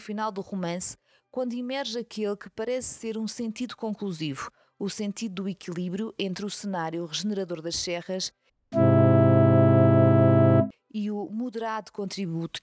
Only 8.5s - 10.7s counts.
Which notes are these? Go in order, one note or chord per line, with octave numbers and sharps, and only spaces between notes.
G#2 C3 E4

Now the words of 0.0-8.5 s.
final do romance, quando emerge aquele que parece ser um sentido conclusivo, o sentido do equilíbrio entre o cenário regenerador das serras